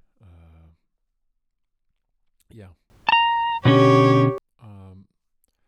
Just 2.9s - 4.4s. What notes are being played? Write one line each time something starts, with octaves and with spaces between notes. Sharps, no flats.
A5 A#5
B2 D3 C#4 G4 C#5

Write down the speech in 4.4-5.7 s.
Um,